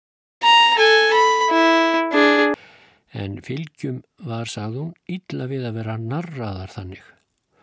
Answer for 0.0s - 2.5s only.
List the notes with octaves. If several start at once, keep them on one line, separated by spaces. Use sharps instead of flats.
A#5
A4 G#5
B5
E4
D4 G#4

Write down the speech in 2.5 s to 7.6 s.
En fylgjum var, sagðun, illa við að vera narraðar þannig